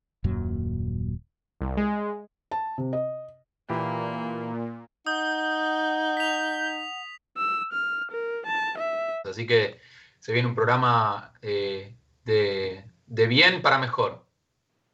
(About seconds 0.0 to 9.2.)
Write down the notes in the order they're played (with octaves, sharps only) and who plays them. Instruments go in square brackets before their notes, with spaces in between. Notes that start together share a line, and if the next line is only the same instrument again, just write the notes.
[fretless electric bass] D#1 F#2 A#2 F#3
[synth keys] C2
G#3
[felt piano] A5
C3
D#5
[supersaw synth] A#2 [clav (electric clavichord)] E3 G4 [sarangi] A#3
[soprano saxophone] D#4 [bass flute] F#5 [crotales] D#6 [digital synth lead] G6
[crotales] B6 F7
[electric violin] E6
F6
A#4
A5
E5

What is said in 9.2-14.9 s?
Así que se viene un programa eh, de, de, bien para mejor.